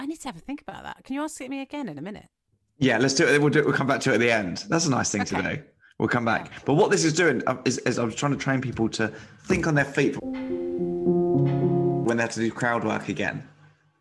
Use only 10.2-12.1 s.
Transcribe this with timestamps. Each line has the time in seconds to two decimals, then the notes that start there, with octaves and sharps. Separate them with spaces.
10.22 C4
10.50 F4
10.78 F3
11.06 F3
11.34 C#3
11.62 F3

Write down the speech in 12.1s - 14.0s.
when they have to do crowd work again.